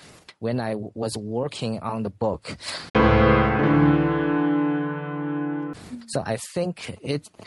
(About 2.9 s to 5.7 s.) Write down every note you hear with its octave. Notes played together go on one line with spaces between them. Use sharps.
C#2 A2 G#3 A3 B4 C5
D3 E3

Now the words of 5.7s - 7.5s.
So I think it,